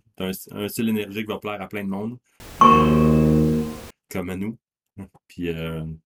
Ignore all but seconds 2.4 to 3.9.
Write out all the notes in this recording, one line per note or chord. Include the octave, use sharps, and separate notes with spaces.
D#2 A#3 F#4 C5 C#6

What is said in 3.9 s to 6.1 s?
comme à nous. Puis euh,